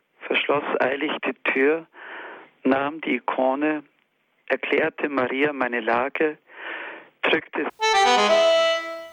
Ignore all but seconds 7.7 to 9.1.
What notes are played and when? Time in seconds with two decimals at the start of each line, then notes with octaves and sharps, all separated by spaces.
7.82 A4
7.94 G4
8.05 B3
8.17 G#3
8.29 E4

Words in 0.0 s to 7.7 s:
verschloss eilig die Tür, nahm die Ikone, erklärte Maria meine Lage, drückte